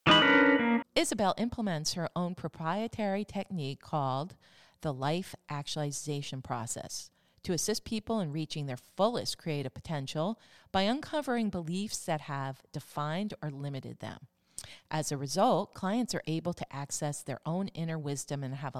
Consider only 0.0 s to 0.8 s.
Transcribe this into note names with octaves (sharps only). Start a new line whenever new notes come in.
E3 G#3 D#4 B5
C#4 D4 A#4 B4
A#3